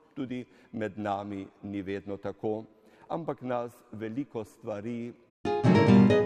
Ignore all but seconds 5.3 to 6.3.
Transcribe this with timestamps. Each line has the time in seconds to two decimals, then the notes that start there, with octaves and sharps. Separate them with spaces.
5.45 F4 G#4
5.63 C3 D#3 F3 F#3 A3 C#4
5.75 A#2 D3 C#4 E4 A#4
5.87 D#2 B2 G3 F4
6.10 G#4 B4 D#5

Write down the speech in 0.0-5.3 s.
tudi med nami ni vedno tako, ampak nas veliko stvari